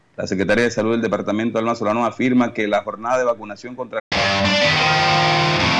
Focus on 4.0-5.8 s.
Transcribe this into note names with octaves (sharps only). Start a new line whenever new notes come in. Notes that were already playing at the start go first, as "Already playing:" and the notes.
D2 G2
D4 D5
D#3 B3
D#3 F3
F2 A2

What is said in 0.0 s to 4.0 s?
La Secretaría de Salud del Departamento Alma Solano afirma que la jornada de vacunación contra